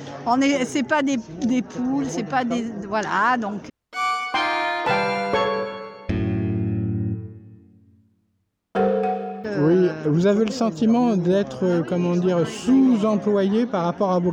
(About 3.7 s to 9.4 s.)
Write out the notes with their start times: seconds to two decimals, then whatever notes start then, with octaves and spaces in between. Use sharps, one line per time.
3.93 F#5 D6
4.34 D#4 F4 G5 C6
4.86 G3 B4 F5 G5 A5
5.33 A4 C#5 C#6
6.09 F#2 A2
8.75 G3 G4 A4 A#4 C5 F#5
9.03 F#5